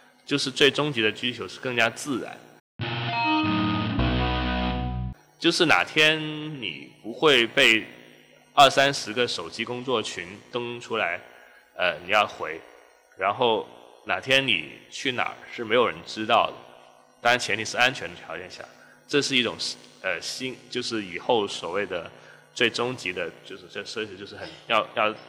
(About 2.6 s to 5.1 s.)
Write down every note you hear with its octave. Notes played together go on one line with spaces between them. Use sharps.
B2 F4
F5 A#5
D#4
F#2 A2
B1 B2 D#4
B3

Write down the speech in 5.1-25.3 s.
就是哪天你不会被二三十个手机工作群登出来，呃，你要回，然后。哪天你去哪儿是没有人知道的，当然前提是安全的条件下，这是一种呃新，就是以后所谓的最终极的，就是这所以就是很要要